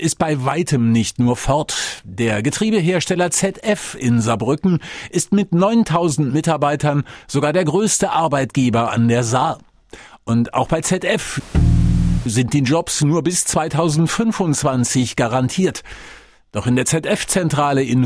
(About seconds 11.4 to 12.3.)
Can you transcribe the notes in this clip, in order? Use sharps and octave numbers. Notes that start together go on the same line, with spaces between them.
D#1 F3